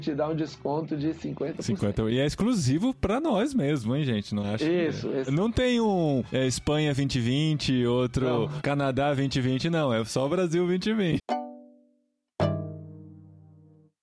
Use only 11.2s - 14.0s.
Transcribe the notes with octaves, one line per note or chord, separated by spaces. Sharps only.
B3 D4 F#5
G2 D#3 G#3 E4 D5